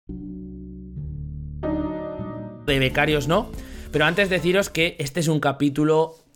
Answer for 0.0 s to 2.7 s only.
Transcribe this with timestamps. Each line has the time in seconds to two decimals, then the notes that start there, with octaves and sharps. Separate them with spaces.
0.09 C2 F#3 D4
0.96 D1 D2 D3
1.63 F#3 D4 D#4
2.19 A#2 G3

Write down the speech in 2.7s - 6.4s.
de Becarios No. Pero antes deciros que este es un capítulo